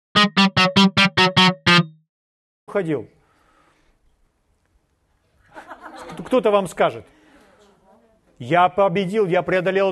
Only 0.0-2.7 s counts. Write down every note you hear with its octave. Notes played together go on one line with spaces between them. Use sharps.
G#3
G3
F#3
G3
G3
F#3
F#3
F3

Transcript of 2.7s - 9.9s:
ходил. Кто-то вам скажет. Я победил, я преодолел